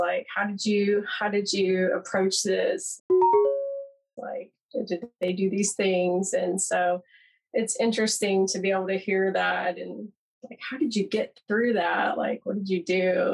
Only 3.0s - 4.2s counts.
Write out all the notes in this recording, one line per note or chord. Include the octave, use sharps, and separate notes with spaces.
F#4
A#5
G#4
C#5